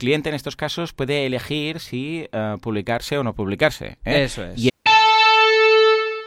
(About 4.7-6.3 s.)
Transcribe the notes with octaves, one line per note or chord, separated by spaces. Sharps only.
A4 A5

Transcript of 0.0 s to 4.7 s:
cliente en estos casos puede elegir si eh, publicarse o no publicarse. ¿eh? Eso es. Y